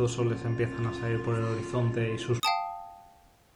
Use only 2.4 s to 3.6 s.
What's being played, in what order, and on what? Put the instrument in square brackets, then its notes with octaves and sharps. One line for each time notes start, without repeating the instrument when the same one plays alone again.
[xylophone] F5 G5 A5 D#6